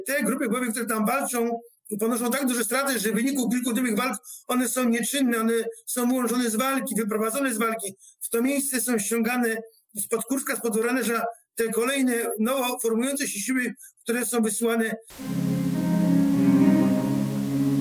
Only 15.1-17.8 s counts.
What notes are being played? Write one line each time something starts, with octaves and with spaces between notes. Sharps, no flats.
C#3 F3 G#3 C4
C4
C3 F3 G#3 D#4
C#4
C3 G3 C#4
D#4
C#3 G#3
C#3 G#3 C4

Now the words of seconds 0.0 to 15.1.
te grupy bojowe, które tam walczą, ponoszą tak duże straty, że w wyniku kilku tych walk one są nieczynne, one są wyłączone z walki, wyprowadzone z walki. W to miejsce są ściągane spod Kurska, spod Oranerza te kolejne nowo formujące się siły, które są wysyłane